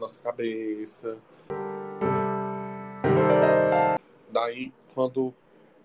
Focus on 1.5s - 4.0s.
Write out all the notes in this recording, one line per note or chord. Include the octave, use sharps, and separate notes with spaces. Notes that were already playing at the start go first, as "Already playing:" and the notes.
Already playing: D3 G3 G4 A4 A#4
C3 G3 A4
C3 D#3 G3 G4 A#4
A4 C5
A#4 D5
C5 D#5
F5 A5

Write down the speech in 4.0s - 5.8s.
Daí, quando